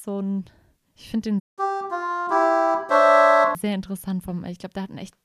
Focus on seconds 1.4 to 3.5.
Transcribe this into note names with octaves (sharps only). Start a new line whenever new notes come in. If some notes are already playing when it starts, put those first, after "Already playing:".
G4
F4
E4 G4
D4 C5 C#5 E5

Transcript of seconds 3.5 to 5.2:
sehr interessant vom, ich glaube, der hat einen echt